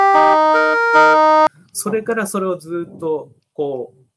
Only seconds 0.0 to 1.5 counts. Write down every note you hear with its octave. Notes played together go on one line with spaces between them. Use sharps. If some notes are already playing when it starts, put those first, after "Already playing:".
Already playing: G4
D#4
A#4
D#4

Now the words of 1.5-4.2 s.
それからそれをずっと、こう、